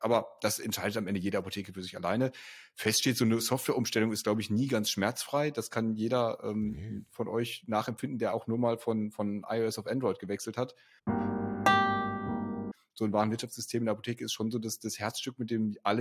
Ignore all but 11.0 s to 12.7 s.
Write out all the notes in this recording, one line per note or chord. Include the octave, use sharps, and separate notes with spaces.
G#1 G2 G3 A#3
G#1 G2 G3 A#3 G4
G#1 G2 G3 A#3